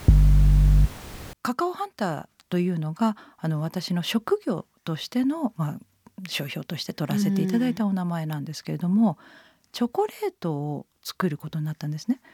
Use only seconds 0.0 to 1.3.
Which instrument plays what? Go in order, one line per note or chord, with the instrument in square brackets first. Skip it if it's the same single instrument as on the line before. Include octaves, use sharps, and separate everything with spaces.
[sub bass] G1